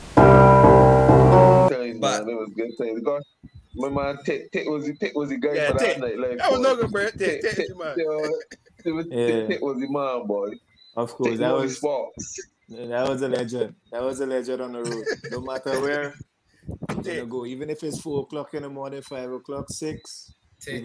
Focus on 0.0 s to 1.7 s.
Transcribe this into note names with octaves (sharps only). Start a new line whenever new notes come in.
C2 G3 G4
C2
C2 F#4
G4
F#3 F#4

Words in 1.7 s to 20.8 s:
times, But- man. That was good times. Because my man Tick Tick was the Tick was the guy Yeah, for that Tick. night. Like, That was not no good, bro. Take, Tick, take, Tick, man. Tick, uh, was- Yeah. Tick, Tick was the man, boy. Of course, Tick that was was that was a legend. That was a legend on the road. No matter where you're gonna go, even if it's four o'clock in the morning, five o'clock, six, Take